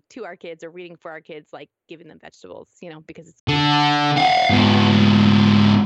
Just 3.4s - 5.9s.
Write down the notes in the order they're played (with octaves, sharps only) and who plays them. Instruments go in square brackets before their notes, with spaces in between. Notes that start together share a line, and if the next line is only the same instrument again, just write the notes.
[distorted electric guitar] D3
F5 F#5
G#2 B3